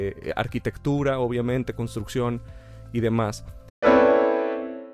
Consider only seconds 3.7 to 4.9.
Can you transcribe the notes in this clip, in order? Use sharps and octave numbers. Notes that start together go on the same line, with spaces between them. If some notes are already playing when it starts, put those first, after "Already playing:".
C4 C#4 E4 A4 B4 D5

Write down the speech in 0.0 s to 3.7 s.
arquitectura, obviamente, construcción y demás.